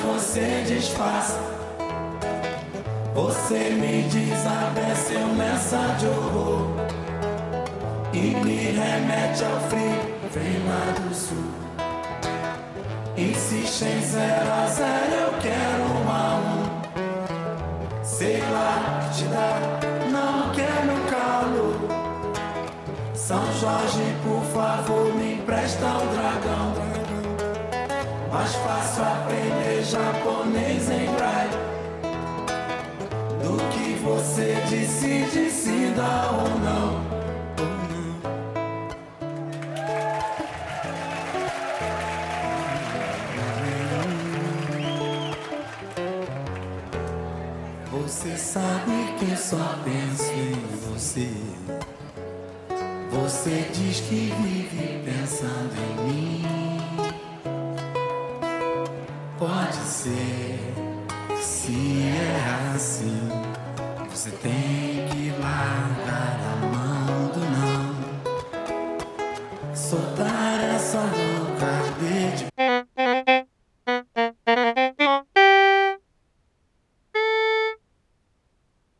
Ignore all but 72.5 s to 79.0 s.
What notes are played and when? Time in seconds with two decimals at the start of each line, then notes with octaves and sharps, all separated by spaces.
72.59 C4
72.68 B3
72.98 C4
73.06 B3
73.13 C4
73.28 C4
73.88 B3
74.17 A#3
74.47 A#3
74.56 B3
74.64 A#3
74.77 C4
75.00 D4
75.07 C#4
75.36 G4
77.15 A4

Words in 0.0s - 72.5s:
você disfarça. Você me desabece, nessa de horror. E me remete ao frio, vem lá do sul. Insiste em zero a zero, eu quero um a um. Sei lá te dá, não quero calo. São Jorge, por favor, me empresta o dragão. Mais fácil aprender japonês em braille do que você decide se dá ou não. Você sabe que só penso em você. Você diz que vive pensando em mim. Ser, se é assim, você tem que largar a mão do não. Soltar essa louca de